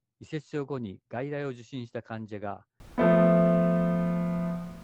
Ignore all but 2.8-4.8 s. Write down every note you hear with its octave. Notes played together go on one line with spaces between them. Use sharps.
F3 A3 B3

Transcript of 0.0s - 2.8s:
移設症後に外来を受診した患者が